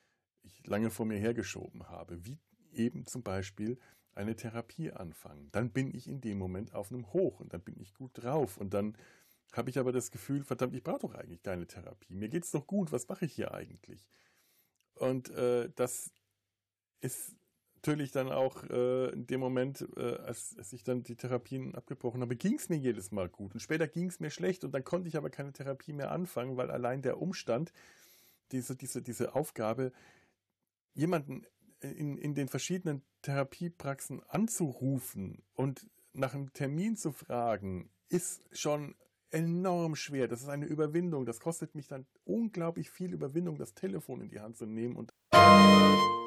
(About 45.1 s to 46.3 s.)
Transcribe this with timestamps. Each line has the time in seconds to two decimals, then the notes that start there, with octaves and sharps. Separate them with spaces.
45.33 G2 D3 E3 A#3 F4 D#5 C6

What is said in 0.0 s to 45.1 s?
ich lange vor mir hergeschoben habe, wie eben zum Beispiel eine Therapie anfangen, dann bin ich in dem Moment auf einem Hoch und dann bin ich gut drauf und dann habe ich aber das Gefühl, verdammt, ich brauche doch eigentlich keine Therapie. Mir geht's doch gut. Was mache ich hier eigentlich? Und äh, das ist natürlich dann auch äh, in dem Moment, äh, als, als ich dann die Therapien abgebrochen habe, ging es mir jedes Mal gut. Und später ging es mir schlecht und dann konnte ich aber keine Therapie mehr anfangen, weil allein der Umstand, diese, diese, diese Aufgabe, jemanden in, in den verschiedenen Therapiepraxen anzurufen und nach einem Termin zu fragen, ist schon enorm schwer. Das ist eine Überwindung. Das kostet mich dann unglaublich viel Überwindung, das Telefon in die Hand zu nehmen und